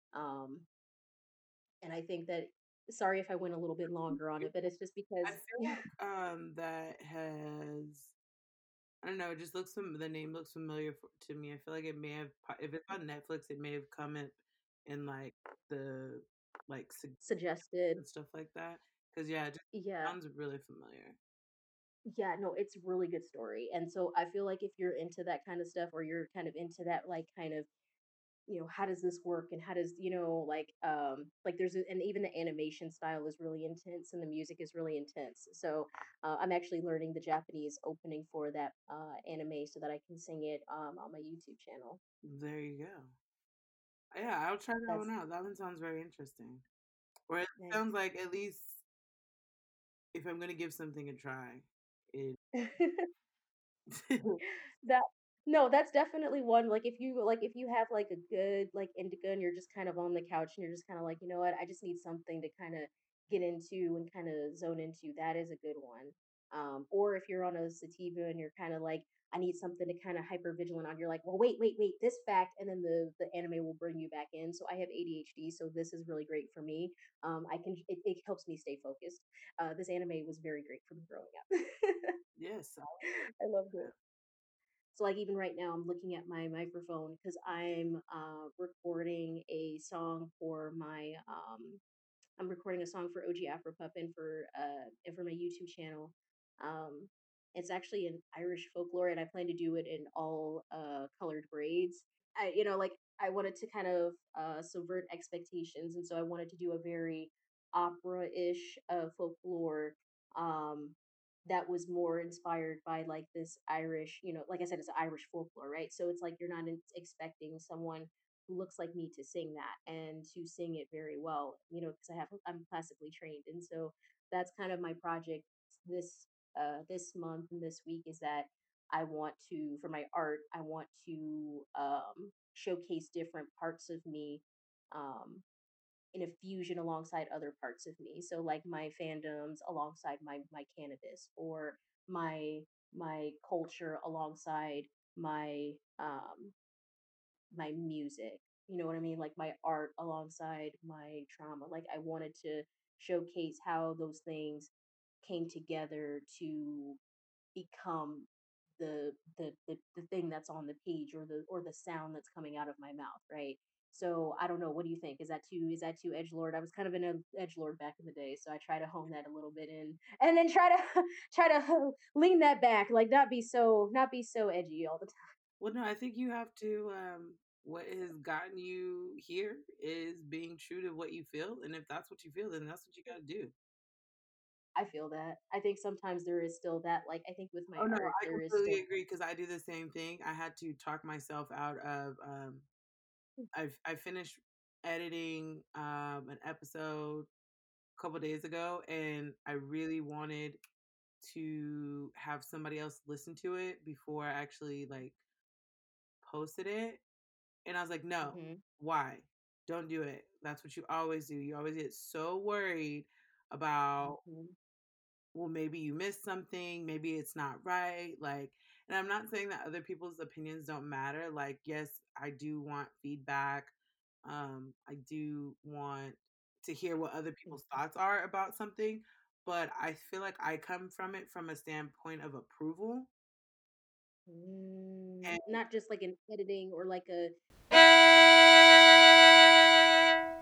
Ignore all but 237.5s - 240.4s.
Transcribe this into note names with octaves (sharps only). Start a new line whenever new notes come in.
E4 F#5